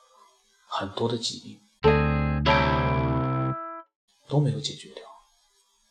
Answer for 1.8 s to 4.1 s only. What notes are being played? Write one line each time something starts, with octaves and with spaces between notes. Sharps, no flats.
D2 C4 G#4 A4 D5 D#5
C2 E4 C#5 G5 A5